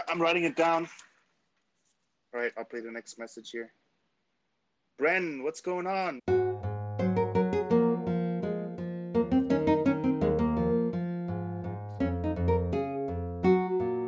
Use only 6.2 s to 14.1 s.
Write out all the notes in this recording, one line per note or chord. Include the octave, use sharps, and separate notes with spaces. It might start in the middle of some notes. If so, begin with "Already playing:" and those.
G#2 F#4
G#2
F#3 C5
A#4
F#3 A#4
G#4
F3 A#3
F3
F3 G#3
F3
D#2 A#3
C4
D#3 C#4
D#4
D#3 C#4
C4
D#2 G#3
A#3
F3
F3
G#2
G#2
F2 C#4
D#4
F2
A#4
C#3 G#4
F2
F#3 F#4
A#2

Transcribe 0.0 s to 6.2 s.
I'm writing it down. All right, I'll play the next message here. Bren, what's going on?